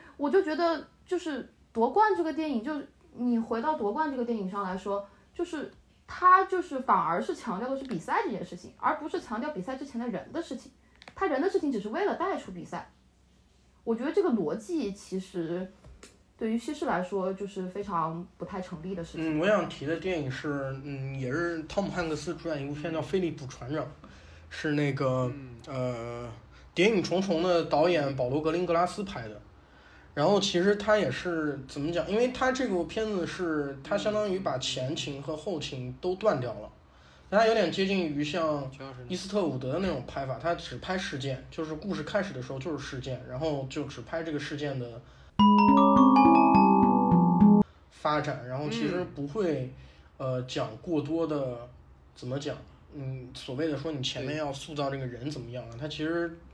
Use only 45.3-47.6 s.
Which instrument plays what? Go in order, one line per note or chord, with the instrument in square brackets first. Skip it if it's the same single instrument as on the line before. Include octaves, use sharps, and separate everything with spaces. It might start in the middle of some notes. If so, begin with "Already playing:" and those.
[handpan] G#3 [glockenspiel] B5
[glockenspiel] A#5
[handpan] C#4
[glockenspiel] D6
[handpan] C4 [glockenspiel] C#6
[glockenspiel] G#5
[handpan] E4
[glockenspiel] A5
[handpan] G3 [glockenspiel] A5
[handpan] B3
F3
G#3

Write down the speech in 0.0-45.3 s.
我就觉得就是夺冠这个电影，就你回到夺冠这个电影上来说，就是他就是反而是强调的是比赛这件事情，而不是强调比赛之前的人的事情。他人的事情只是为了带出比赛，我觉得这个逻辑其实对于西施来说就是非常不太成立的事情。嗯，我想提的电影是，嗯，也是汤姆汉克斯主演一部片叫《菲利普船长》，是那个呃谍影重重》的导演保罗格林格拉斯拍的。然后其实他也是怎么讲？因为他这部片子是他相当于把前情和后情都断掉了，他有点接近于像伊斯特伍德的那种拍法，他只拍事件，就是故事开始的时候就是事件，然后就只拍这个事件的